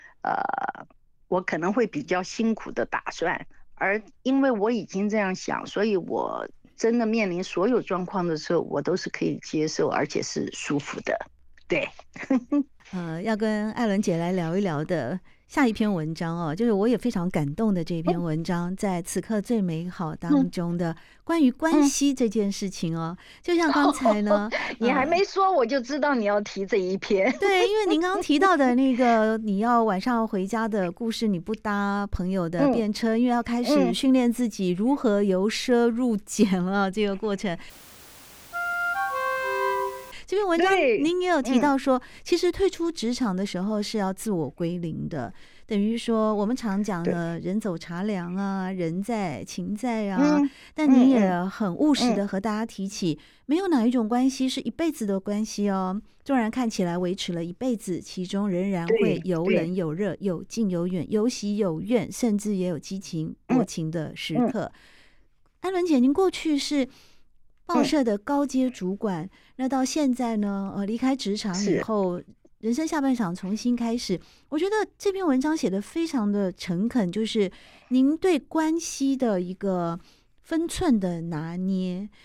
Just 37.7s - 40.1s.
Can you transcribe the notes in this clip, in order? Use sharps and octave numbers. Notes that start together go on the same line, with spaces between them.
F5
G5 C#6
C5
G4 B5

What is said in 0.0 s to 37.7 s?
呃，我可能会比较辛苦的打算，而因为我已经这样想，所以我。真的面临所有状况的时候，我都是可以接受，而且是舒服的。对，呃，要跟艾伦姐来聊一聊的，下一篇文章哦，就是我也非常感动的这篇文章，在此刻最美好当中的关于关系这件事情哦，就像刚才呢，你还没说，我就知道你要提这一篇。对，因为您刚刚提到的那个你要晚上回家的故事，你不搭朋友的便车，因为要开始训练自己如何由奢入俭了这个过程。